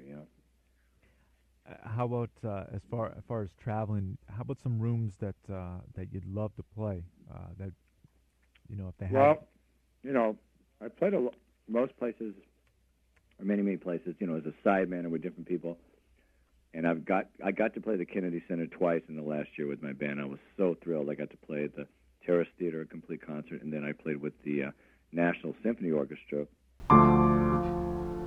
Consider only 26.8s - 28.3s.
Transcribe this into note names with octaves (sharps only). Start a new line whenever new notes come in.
D2 D3 F3 A3 C6 D6
F3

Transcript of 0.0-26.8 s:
You know. Uh, how about uh, as far as far as traveling? How about some rooms that uh, that you'd love to play? Uh, that you know, if they have. Well, you know, I played a most places, or many many places. You know, as a sideman with different people, and I've got I got to play the Kennedy Center twice in the last year with my band. I was so thrilled. I got to play at the Terrace Theater a complete concert, and then I played with the uh, National Symphony Orchestra,